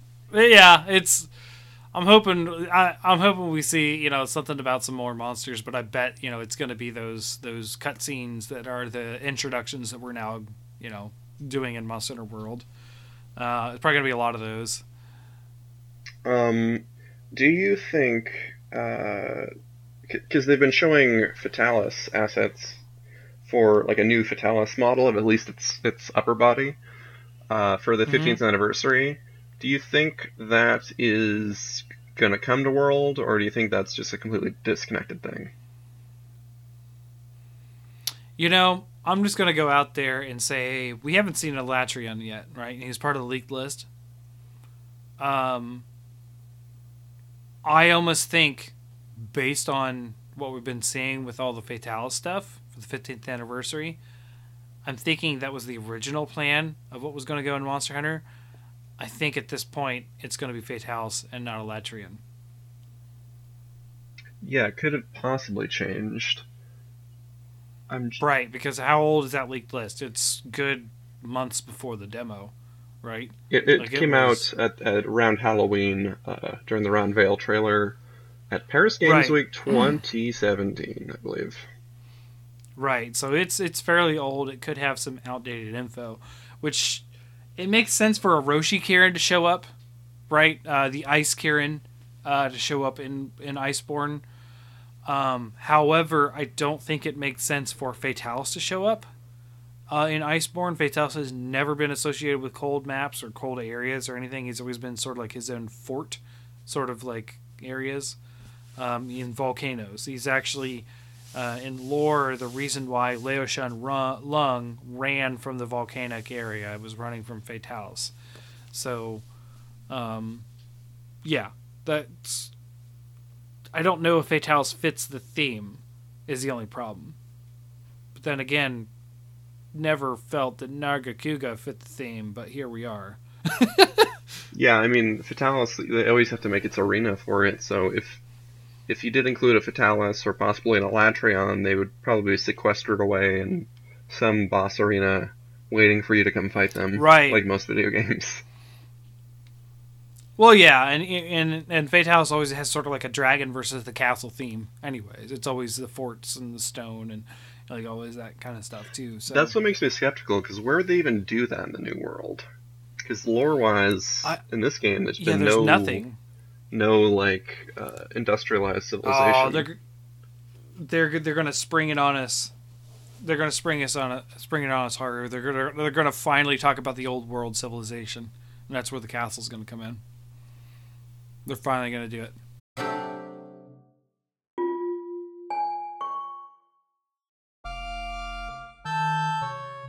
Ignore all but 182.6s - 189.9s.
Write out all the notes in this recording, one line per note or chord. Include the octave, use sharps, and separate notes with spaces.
C3 F#3 A3 D4 G4
F4
G#5
C#6
F1 F5 D6 F6
D#3 A5 E6 G6
C3 C#5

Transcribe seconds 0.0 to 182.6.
yeah, it's. I'm hoping I, I'm hoping we see you know something about some more monsters, but I bet you know it's going to be those those cutscenes that are the introductions that we're now you know doing in Monster Hunter World. Uh, it's probably going to be a lot of those. um, do you think? Because they've been showing Fatalis assets for like a new Fatalis model of at least its its upper body uh, for the Mhm. 15th anniversary. Do you think that is gonna come to World, or do you think that's just a completely disconnected thing? You know, I'm just going to go out there and say we haven't seen Alatreon yet, right? He's part of the leaked list. Um, I almost think, based on what we've been seeing with all the Fatalis stuff for the 15th anniversary, I'm thinking that was the original plan of what was going to go in Monster Hunter. I think at this point it's going to be Fatalis and not Alatreon. Yeah, it could have possibly changed. I'm j- Right, because how old is that leaked list? It's good months before the demo, right? It, it Like, it came was- out at, at around Halloween uh, during the Rotten Vale trailer at Paris Games Right. Week 2017, I believe. Right. So it's it's fairly old. It could have some outdated info, which it makes sense for Oroshi Kirin to show up, right? Uh, the Ice Kirin uh, to show up in in Iceborne. Um, however, I don't think it makes sense for Fatalis to show up uh, in Iceborne. Fatalis has never been associated with cold maps or cold areas or anything. He's always been sort of like his own fort, sort of like areas um, in volcanoes. He's actually uh, in lore, the reason why Lao-Shan Ru- Lung ran from the volcanic area, it was running from Fatalis. So, um, yeah, that's. I don't know if Fatalis fits the theme, is the only problem. But then again, never felt that Nargacuga fit the theme, but here we are. Yeah, I mean, Fatalis, they always have to make its arena for it, so if if you did include a Fatalis or possibly an Alatreon, they would probably be sequestered away in some boss arena waiting for you to come fight them. Right. Like most video games. Well, yeah, and and and Fatalis always has sort of like a dragon versus the castle theme. Anyways, it's always the forts and the stone and like always that kind of stuff too. So That's what makes me skeptical, because where would they even do that in the New World? Because lore-wise, I- in this game, there's yeah, been there's no nothing. No like uh, industrialized civilization. Oh, they're they're they're gonna spring it on us. They're gonna spring us on it, spring it on us harder. They're gonna they're gonna finally talk about the old world civilization, and that's where the castle's gonna come in. They're finally gonna do it.